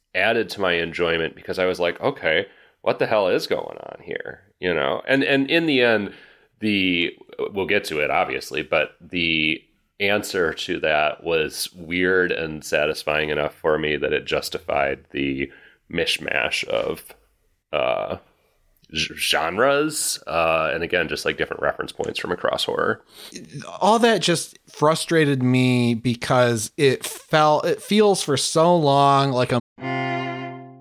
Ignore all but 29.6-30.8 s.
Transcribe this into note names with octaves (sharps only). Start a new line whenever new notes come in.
C3 F4